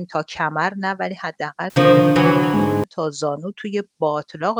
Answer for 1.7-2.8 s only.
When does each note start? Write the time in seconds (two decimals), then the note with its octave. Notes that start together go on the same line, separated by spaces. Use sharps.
1.76 D3 D#3 F3 D4
2.16 E3 F#3
2.53 G#2 G#3